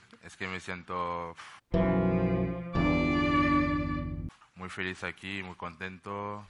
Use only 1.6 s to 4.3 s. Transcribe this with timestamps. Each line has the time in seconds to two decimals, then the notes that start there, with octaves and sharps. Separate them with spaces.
1.74 B1 F#2 E3 F3
2.75 G1 E2 D4 D5